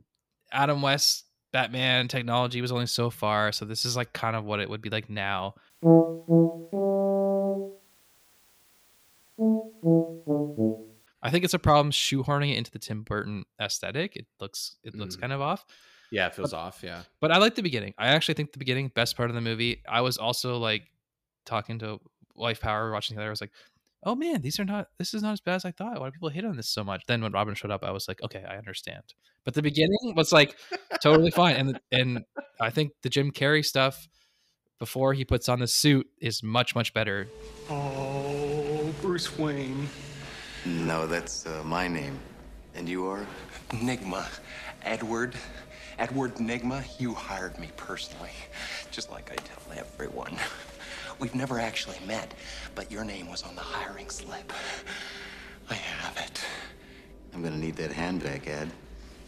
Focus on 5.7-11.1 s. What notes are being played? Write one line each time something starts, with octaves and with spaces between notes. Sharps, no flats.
E3
E3
G3
A3
E3
D3
A2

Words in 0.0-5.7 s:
Adam West Batman technology was only so far. So this is like kind of what it would be like now.